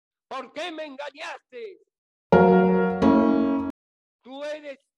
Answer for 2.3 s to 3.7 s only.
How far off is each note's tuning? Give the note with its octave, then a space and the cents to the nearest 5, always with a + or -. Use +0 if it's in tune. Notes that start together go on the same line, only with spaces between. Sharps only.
F#3 +0 A#4 +5 F5 +0
A#3 -30 C#4 -10 E4 -40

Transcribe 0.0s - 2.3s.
¿Por qué me engañaste?